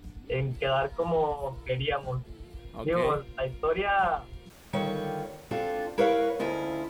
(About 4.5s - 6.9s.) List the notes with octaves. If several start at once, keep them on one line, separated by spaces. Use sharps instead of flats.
D3 D#3 G3 F4 C#5 G5
C4 D4 F4 F#4 A4
E4 A#4 B4 C#5 F5 F#5
D2 C#4 E4 F4 D#5